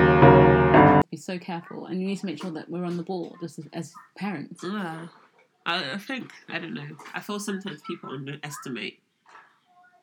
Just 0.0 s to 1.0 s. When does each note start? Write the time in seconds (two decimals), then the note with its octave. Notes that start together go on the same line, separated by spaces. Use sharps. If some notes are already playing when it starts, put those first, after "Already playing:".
Already playing: D#2 C#3 F#3 A#3
0.22 D#2 C#3 F#3 A#3
0.74 G#1 G2 D3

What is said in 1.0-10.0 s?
to be so careful, and you need to make sure that we're on the ball just as, as parents. Yeah. I, I think I don't know. I feel sometimes people underestimate.